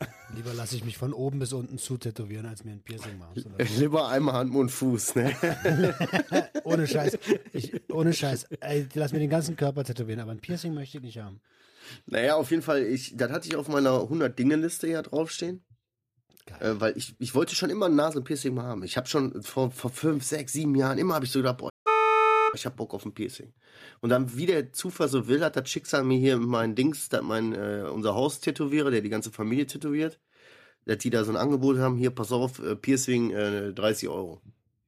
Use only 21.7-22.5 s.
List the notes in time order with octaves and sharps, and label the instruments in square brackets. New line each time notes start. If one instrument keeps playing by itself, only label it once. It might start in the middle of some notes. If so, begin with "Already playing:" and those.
[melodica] A4 D#6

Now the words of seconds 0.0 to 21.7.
Lieber lasse ich mich von oben bis unten zu tätowieren, als mir ein Piercing machen lassen. Lieber einmal Hand, Mund, Fuß, ne? Ohne Scheiß. Ich, ohne Scheiß. Ey, lass mir den ganzen Körper tätowieren, aber ein Piercing möchte ich nicht haben. Naja, auf jeden Fall, ich, das hatte ich auf meiner 100-Dinge-Liste ja draufstehen. Äh, weil ich, ich wollte schon immer ein Nasenpiercing mal haben. Ich habe schon vor, vor fünf, sechs, sieben Jahren, immer habe ich so gedacht, boah,